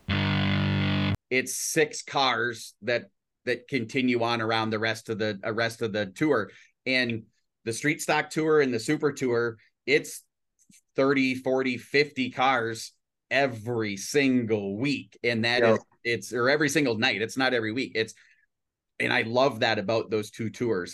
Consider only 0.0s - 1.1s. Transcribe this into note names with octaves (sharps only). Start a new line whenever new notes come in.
G2 D3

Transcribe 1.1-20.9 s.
it's six cars that that continue on around the rest of the uh, rest of the tour. And the street stock tour and the super tour, it's 30, 40, 50 cars every single week. And that is it's or every single night. It's not every week. It's and I love that about those two tours.